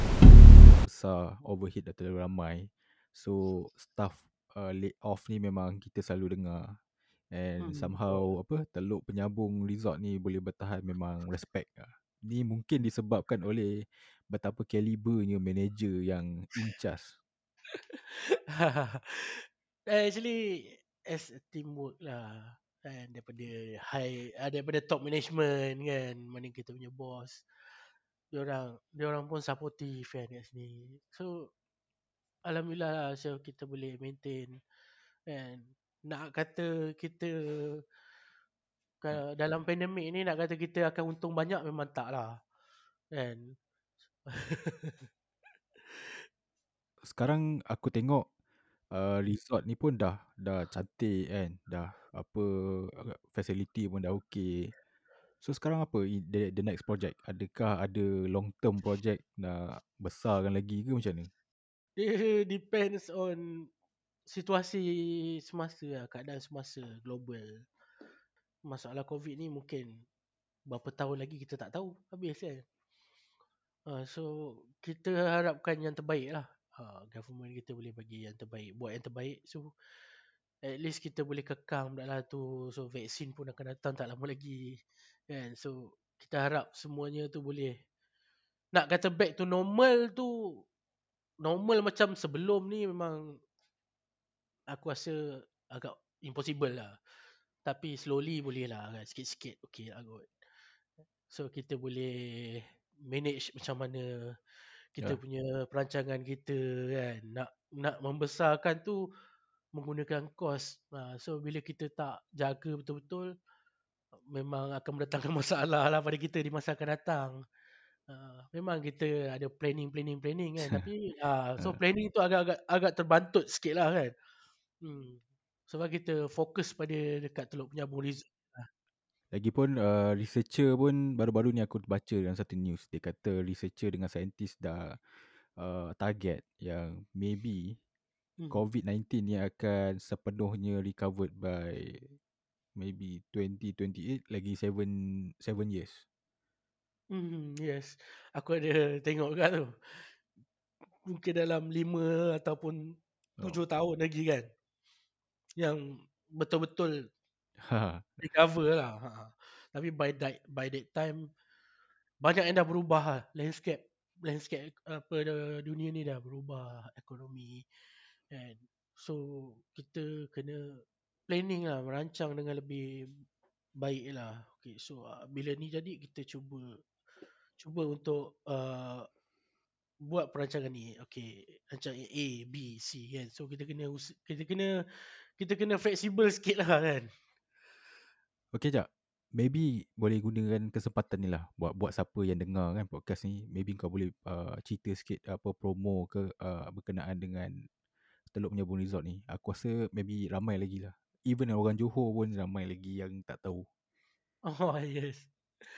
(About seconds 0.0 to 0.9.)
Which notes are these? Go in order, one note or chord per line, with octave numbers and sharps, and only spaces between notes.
D1 B1